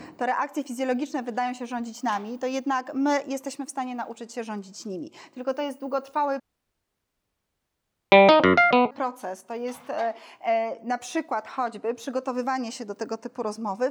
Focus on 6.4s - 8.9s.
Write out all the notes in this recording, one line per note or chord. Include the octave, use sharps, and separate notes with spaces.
G3
D#4
F#2
F5
B3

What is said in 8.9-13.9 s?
proces. To jest e, e, na przykład choćby przygotowywanie się do tego typu rozmowy